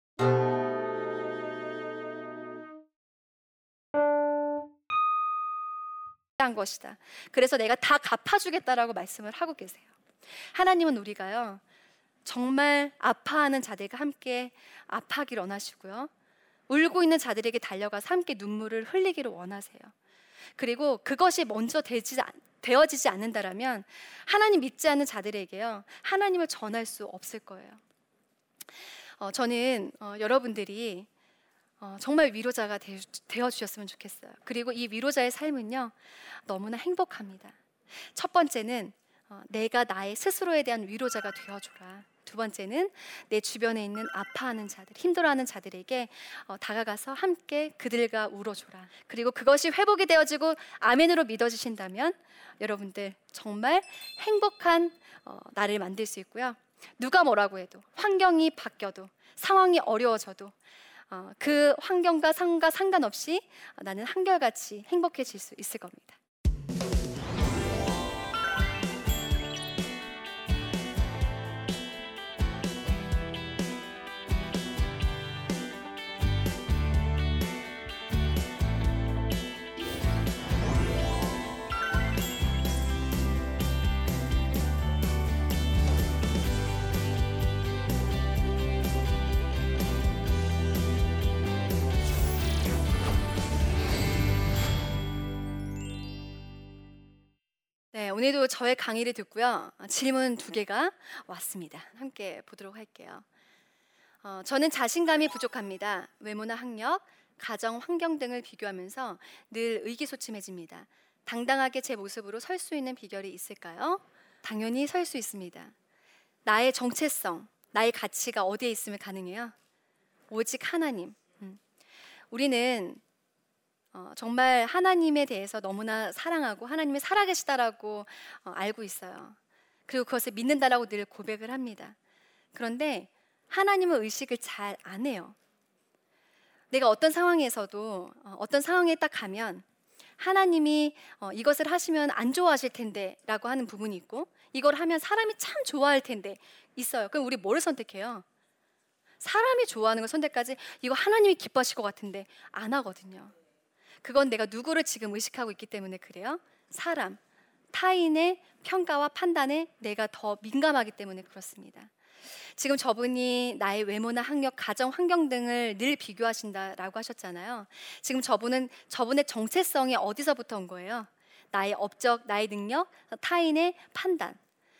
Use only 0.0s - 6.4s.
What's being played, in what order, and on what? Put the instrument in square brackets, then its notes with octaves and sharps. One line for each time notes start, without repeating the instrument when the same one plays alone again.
[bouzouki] B2 A3 [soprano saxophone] D#4 [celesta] G4 C5
[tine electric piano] D4
D#6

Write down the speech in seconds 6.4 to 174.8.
한 것이다. 그래서 내가 다 갚아주겠다라고 말씀을 하고 계세요. 하나님은 우리가요, 정말 아파하는 자들과 함께 아파하기를 원하시고요. 울고 있는 자들에게 달려가서 함께 눈물을 흘리기를 원하세요. 그리고 그것이 먼저 되지, 되어지지 않는다라면 하나님 믿지 않는 자들에게요 하나님을 전할 수 없을 거예요. 어, 저는 어, 여러분들이 어, 정말 위로자가 되, 어 주셨으면 좋겠어요. 그리고 이 위로자의 삶은요 너무나 행복합니다. 첫 번째는 어, 내가 나의 스스로에 대한 위로자가 되어줘라. 두 번째는 내 주변에 있는 아파하는 자들, 힘들어하는 자들에게 어, 다가가서 함께 그들과 울어줘라. 그리고 그것이 회복이 되어지고 아멘으로 믿어지신다면 여러분들 정말 행복한 어, 나를 만들 수 있고요. 누가 뭐라고 해도 환경이 바뀌어도 상황이 어려워져도 어, 그 환경과 상과 상관없이 나는 한결같이 행복해질 수 있을 겁니다. 오늘도 저의 강의를 듣고요. 질문 두 개가 왔습니다. 함께 보도록 할게요. 어, 저는 자신감이 부족합니다. 외모나 학력, 가정 환경 등을 비교하면서 늘 의기소침해집니다. 당당하게 제 모습으로 설수 있는 비결이 있을까요? 당연히 설수 있습니다. 나의 정체성, 나의 가치가 어디에 있으면 가능해요? 오직 하나님. 음. 우리는 어, 정말 하나님에 대해서 너무나 사랑하고 하나님이 살아계시다라고 어, 알고 있어요. 그리고 그것을 믿는다라고 늘 고백을 합니다. 그런데 하나님은 의식을 잘안 해요. 내가 어떤 상황에서도 어, 어떤 상황에 딱 가면 하나님이 어, 이것을 하시면 안 좋아하실 텐데라고 하는 부분이 있고 이걸 하면 사람이 참 좋아할 텐데 있어요. 그럼 우리 뭐를 선택해요? 사람이 좋아하는 걸 선택까지 이거 하나님이 기뻐하실 것 같은데 안 하거든요. 그건 내가 누구를 지금 의식하고 있기 때문에 그래요. 사람, 타인의 평가와 판단에 내가 더 민감하기 때문에 그렇습니다. 지금 저분이 나의 외모나 학력, 가정 환경 등을 늘 비교하신다라고 하셨잖아요. 지금 저분은 저분의 정체성이 어디서부터 온 거예요? 나의 업적, 나의 능력, 타인의 판단.